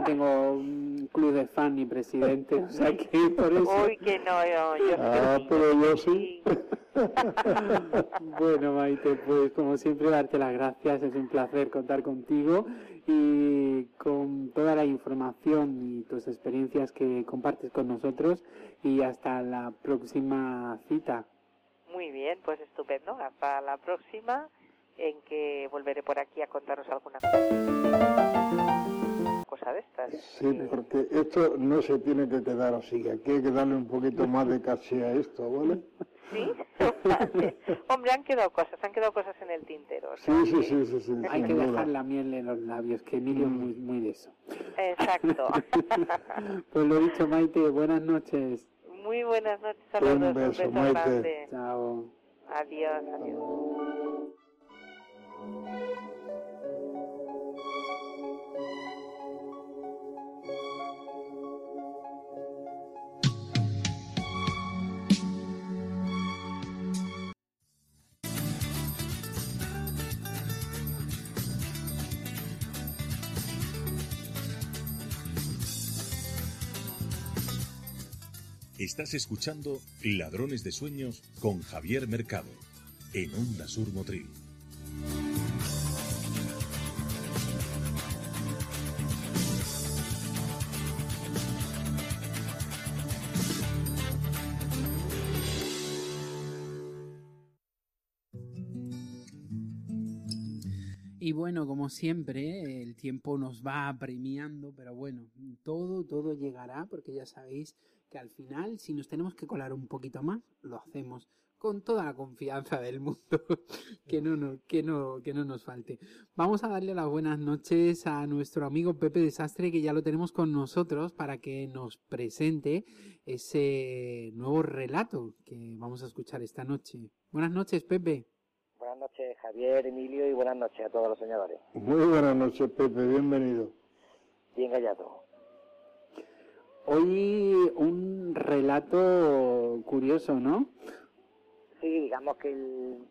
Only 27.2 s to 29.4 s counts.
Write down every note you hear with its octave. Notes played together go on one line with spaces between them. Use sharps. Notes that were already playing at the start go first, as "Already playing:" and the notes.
F5
E4 C#5 E5
A3
D4
A3 D5
E5
A#3 D5 F5
G3 E5 G5
A#3 F5 A5
F3
A5
A#3 G5 A#5
G3
A3
F3
A#5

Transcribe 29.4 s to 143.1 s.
cosa de estas. Sí, porque esto no se tiene que quedar así, aquí hay que darle un poquito más de caché a esto, ¿vale? Sí, hombre, han quedado cosas, han quedado cosas en el tintero. Sí, sí, sí, sí, sí, Hay que dejar la miel en los labios, que Emilio es muy, muy de eso. Exacto. pues lo dicho, Maite, buenas noches. Muy buenas noches a los dos. un beso Maite. Chao. Adiós, adiós. Estás escuchando Ladrones de Sueños con Javier Mercado en Onda Sur Motril. Y bueno, como siempre, el tiempo nos va apremiando, pero bueno, todo, todo llegará, porque ya sabéis que al final, si nos tenemos que colar un poquito más, lo hacemos con toda la confianza del mundo, que no, no, que no, que no nos falte. Vamos a darle las buenas noches a nuestro amigo Pepe Desastre, que ya lo tenemos con nosotros para que nos presente ese nuevo relato que vamos a escuchar esta noche. Buenas noches, Pepe. Buenas noches Javier, Emilio y buenas noches a todos los soñadores. Muy buenas noches Pepe, bienvenido. Bien hallado. Hoy un relato curioso, ¿no? Sí, digamos que